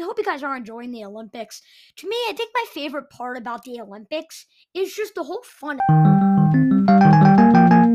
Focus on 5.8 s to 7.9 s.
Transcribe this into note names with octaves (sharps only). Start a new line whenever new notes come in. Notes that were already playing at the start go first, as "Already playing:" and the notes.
Already playing: G5
D#3
G3
G3
D#3
C4
G3
G3 F5
G5
D#3
G#5
G3 G5
A#3 G#5
F3 G5
A#3 G#5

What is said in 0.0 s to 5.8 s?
I hope you guys are enjoying the Olympics. To me, I think my favorite part about the Olympics is just the whole fun